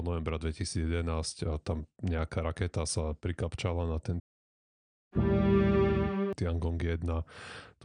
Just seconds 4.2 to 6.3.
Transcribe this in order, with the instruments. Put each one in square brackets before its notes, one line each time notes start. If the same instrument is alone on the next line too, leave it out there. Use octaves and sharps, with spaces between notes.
[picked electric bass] A#1 D#2 A2 [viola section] G3